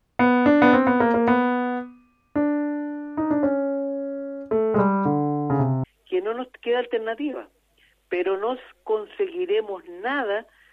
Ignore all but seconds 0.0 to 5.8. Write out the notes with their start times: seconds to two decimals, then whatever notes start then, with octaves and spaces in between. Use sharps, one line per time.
0.19 B3
0.46 D4
0.62 B3
0.73 C4
0.87 B3
1.00 A#3
1.14 A#3
1.28 B3
2.35 D4
3.17 D#4
3.30 D4
3.43 C#4
4.51 A3
4.74 G#3
4.78 G3
5.05 D3
5.50 C#3
5.59 C3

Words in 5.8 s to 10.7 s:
que no nos queda alternativa, pero no conseguiremos nada